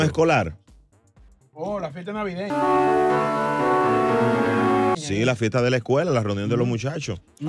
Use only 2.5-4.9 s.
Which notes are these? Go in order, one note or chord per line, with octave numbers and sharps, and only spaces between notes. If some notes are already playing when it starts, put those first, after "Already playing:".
Already playing: C#3 D4
F#4
A3
D3 B4
D4
C3 F#4
A#2 A3
B2 A#4
A#2
A2 C#4
A2
A2 F#4